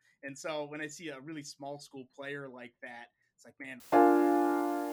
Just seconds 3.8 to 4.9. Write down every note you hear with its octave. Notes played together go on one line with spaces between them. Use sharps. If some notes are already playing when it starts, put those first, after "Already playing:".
D4 F4 A#4 F5 G#5